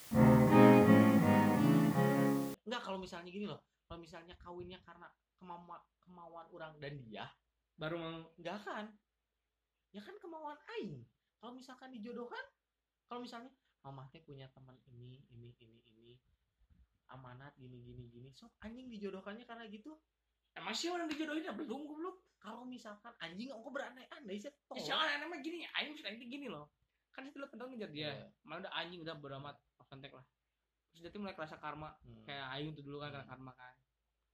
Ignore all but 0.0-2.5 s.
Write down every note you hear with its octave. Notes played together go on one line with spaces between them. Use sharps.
D2 C3 D#3
B2 G#3 C4 D#4 G#4
A2 F3 G#3 C#4
G#2 D#3 G3 B3 D#4
C#3 E3 A3 D4
C#3 F3 G#3 C#4